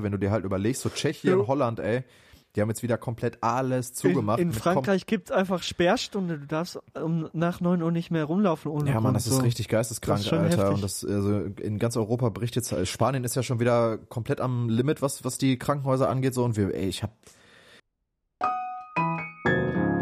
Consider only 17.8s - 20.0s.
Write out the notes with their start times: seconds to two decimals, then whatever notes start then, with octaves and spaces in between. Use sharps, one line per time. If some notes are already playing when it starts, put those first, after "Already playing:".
18.41 F#5 D#6
18.96 E3 B5 D#7
19.18 C#7
19.45 F1 D#2 F#3 C5 G#6 A6
19.75 C#2 G#2 F3